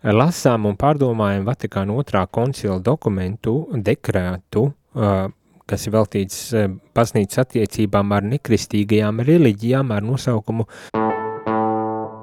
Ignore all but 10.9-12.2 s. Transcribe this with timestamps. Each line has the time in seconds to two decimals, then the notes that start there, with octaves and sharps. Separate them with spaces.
10.94 A2
11.10 A4
11.47 A2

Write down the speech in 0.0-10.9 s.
lasām un pārdomājam Vatikāna otrā koncila dokumentu, dekrētu, uh, kas ir veltīts eh, baznīcas attiecībām ar nekristīgajām reliģijām ar nosaukumu